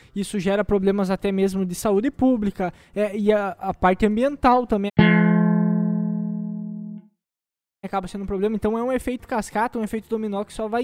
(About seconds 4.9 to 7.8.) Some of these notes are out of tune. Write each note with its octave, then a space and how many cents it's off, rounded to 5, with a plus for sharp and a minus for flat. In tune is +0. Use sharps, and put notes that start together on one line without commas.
F3 -25 G#3 +40